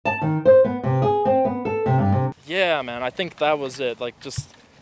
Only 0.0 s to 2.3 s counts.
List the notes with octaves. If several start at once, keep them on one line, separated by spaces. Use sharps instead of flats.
A5
D#3
C5
B3
C3
G#4
C4
B3
A4
C3
G2
C3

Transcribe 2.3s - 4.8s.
yeah, man. I think that was it. Like, just